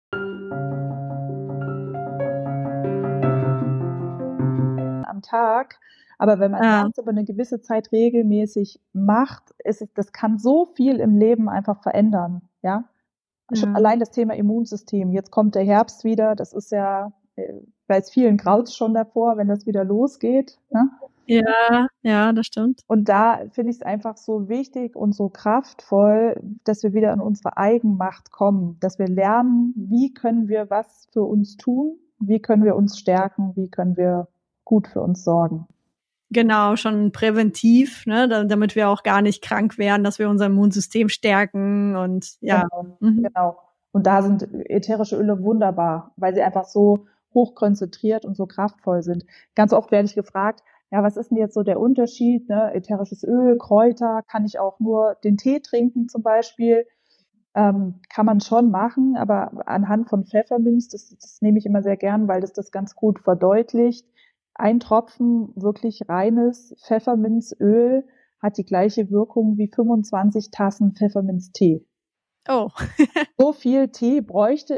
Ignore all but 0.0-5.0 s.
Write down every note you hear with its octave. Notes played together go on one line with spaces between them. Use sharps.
G3 F6
G3
C#3
C#3
C#3
C#3
G3
C#3
F6
G3 E6
G3
F5
C#3
C#5
C#3
C#3
C#3
G3
C#3
C3 E5
C3
C3
F3
F3
C4
C3
C3
C4 E5